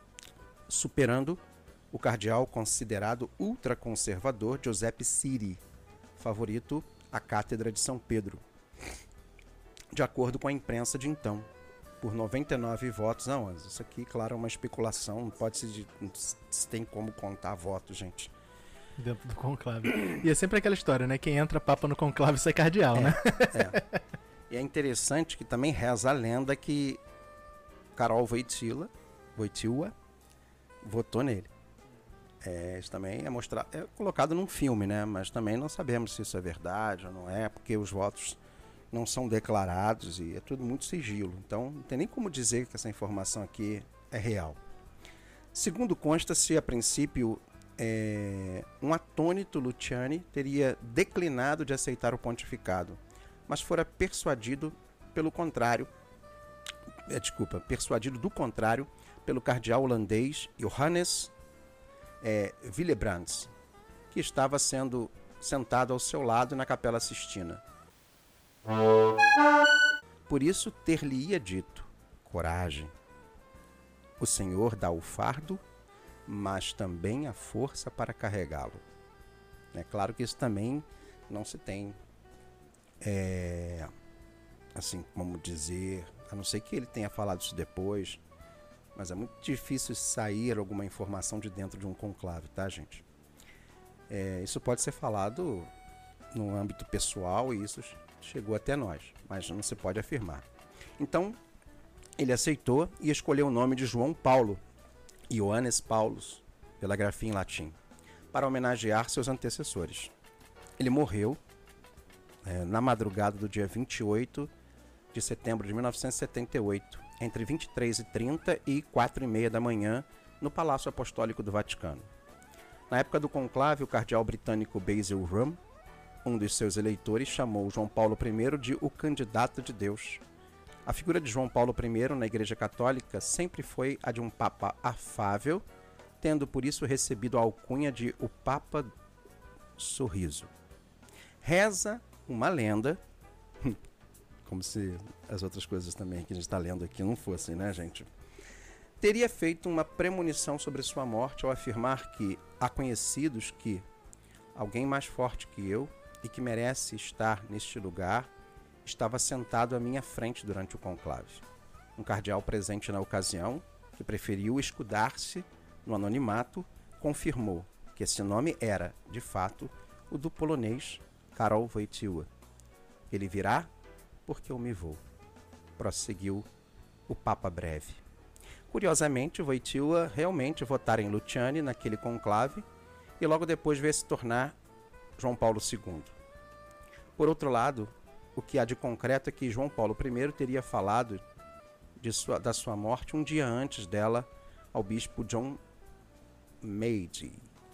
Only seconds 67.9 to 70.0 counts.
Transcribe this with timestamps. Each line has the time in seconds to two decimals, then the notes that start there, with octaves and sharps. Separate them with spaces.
68.66 A2
69.18 G#5
69.37 D4
69.63 F#6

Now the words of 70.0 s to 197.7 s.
Por isso ter-lhe-ia dito: coragem. O Senhor dá o fardo, mas também a força para carregá-lo. É claro que isso também não se tem, é, assim, como dizer, a não ser que ele tenha falado isso depois, mas é muito difícil sair alguma informação de dentro de um conclave, tá, gente? É, isso pode ser falado no âmbito pessoal e isso chegou até nós, mas não se pode afirmar. Então, ele aceitou e escolheu o nome de João Paulo, Ioannes Paulus, pela grafia em latim, para homenagear seus antecessores. Ele morreu é, na madrugada do dia 28 de setembro de 1978, entre 23h30 e 4h30 da manhã, no Palácio Apostólico do Vaticano. Na época do conclave, o cardeal britânico Basil Rum, um dos seus eleitores, chamou João Paulo I de o candidato de Deus. A figura de João Paulo I na Igreja Católica sempre foi a de um papa afável, tendo por isso recebido a alcunha de o Papa Sorriso. Reza uma lenda, como se as outras coisas também que a gente está lendo aqui não fossem, né, gente? teria feito uma premonição sobre sua morte ao afirmar que há conhecidos que alguém mais forte que eu e que merece estar neste lugar estava sentado à minha frente durante o conclave. Um cardeal presente na ocasião, que preferiu escudar-se no anonimato, confirmou que esse nome era, de fato, o do polonês Karol Wojtyła. Ele virá porque eu me vou. Prosseguiu o Papa Breve. Curiosamente, Wojtyła realmente votara em Luciani naquele conclave e logo depois veio se tornar João Paulo II. Por outro lado, o que há de concreto é que João Paulo I teria falado sua, da sua morte um dia antes dela ao bispo John Meade.